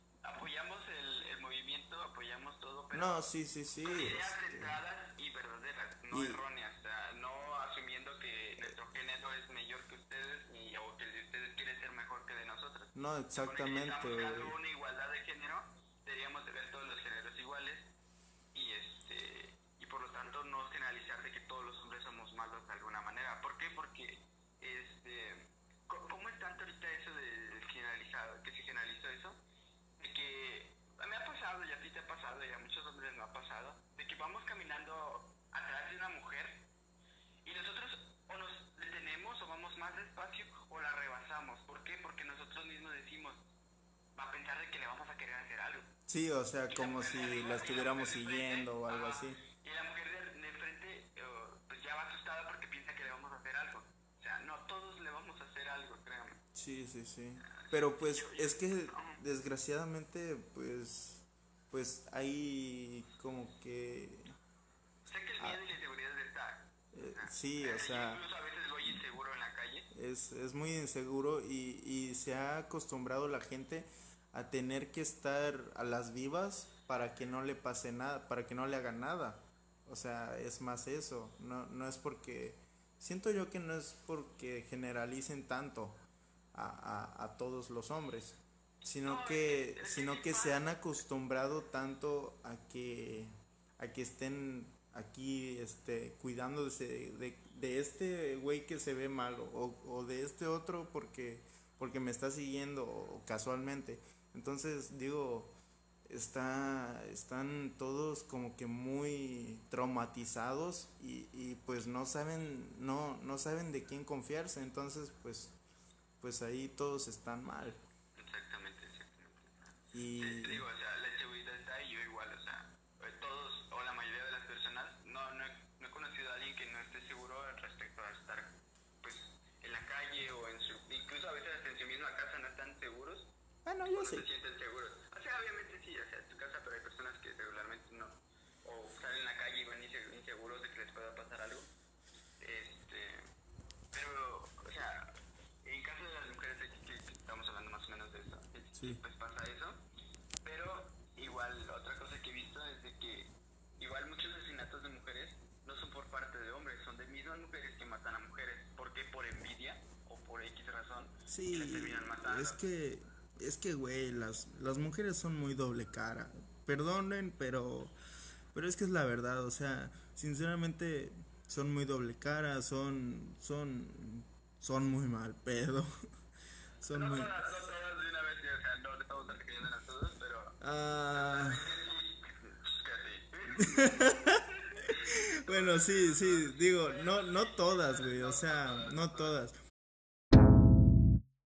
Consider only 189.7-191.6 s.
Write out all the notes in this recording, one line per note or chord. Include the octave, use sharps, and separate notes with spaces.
A#1 E2 G#2 C3